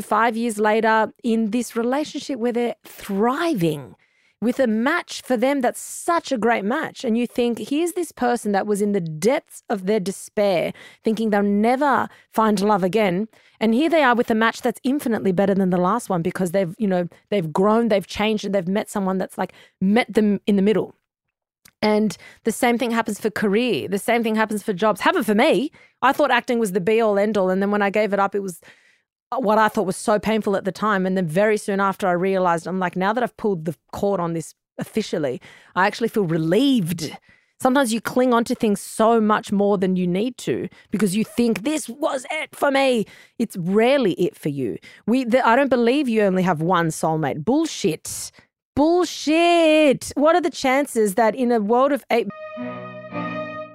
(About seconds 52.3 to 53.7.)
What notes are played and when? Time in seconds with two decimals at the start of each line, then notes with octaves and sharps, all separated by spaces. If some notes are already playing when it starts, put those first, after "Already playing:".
Already playing: D#5
52.58 B2 F#3 B3
53.10 A#2 F3 B3 D4 D#5